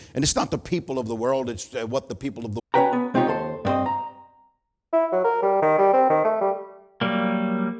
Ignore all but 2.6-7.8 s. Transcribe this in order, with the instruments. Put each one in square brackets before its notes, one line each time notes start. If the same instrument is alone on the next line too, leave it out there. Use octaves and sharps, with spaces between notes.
[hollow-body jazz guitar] C#4 D4 F#4 B4 G5 A#5
B3
G#3 C4 D#4 F4 G4 C#5
D#2 A4 C5
G2 B3 C4 C5 D#5
A#5
[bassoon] E4
F#3
A#4
G3
D#3
G3
C4
D#3
A3
G3
[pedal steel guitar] F#3 G3 A#3